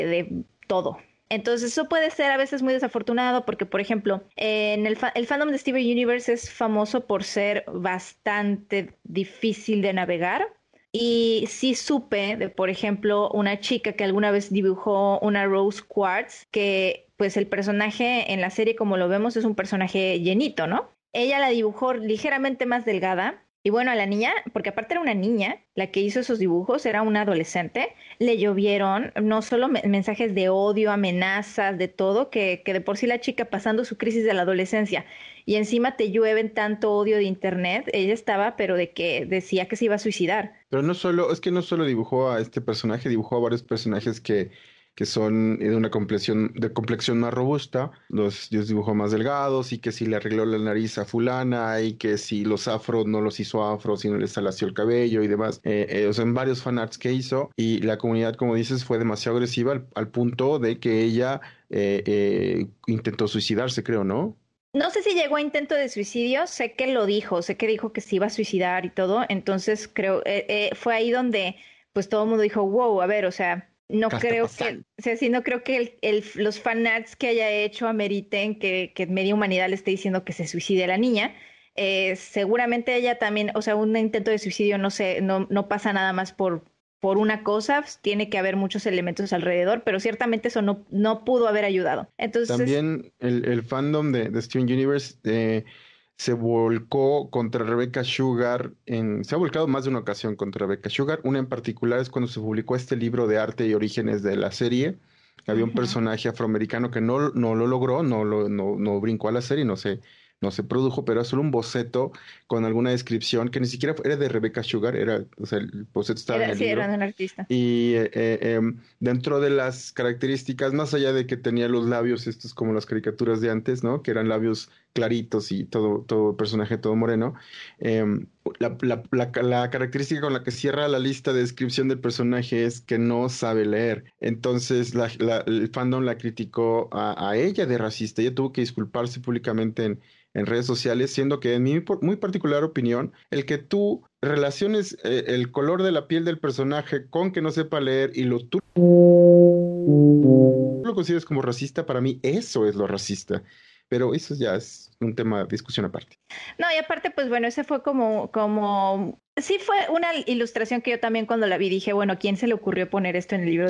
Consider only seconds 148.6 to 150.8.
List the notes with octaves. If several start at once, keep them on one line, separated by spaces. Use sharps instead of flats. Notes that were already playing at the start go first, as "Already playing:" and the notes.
F3
D3
C3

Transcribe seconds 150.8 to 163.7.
lo consideres como racista, para mí eso es lo racista. Pero eso ya es un tema de discusión aparte. No, y aparte, pues bueno, ese fue como, como, sí fue una ilustración que yo también cuando la vi dije, bueno, ¿quién se le ocurrió poner esto en el libro